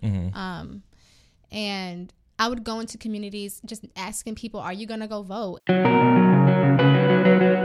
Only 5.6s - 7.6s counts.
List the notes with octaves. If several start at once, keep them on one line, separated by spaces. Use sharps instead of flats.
F#3
B2 A#4
B2
F#3
C#3
F#3
C#3
C#3 B4
F#3
F#3
F#3
F#3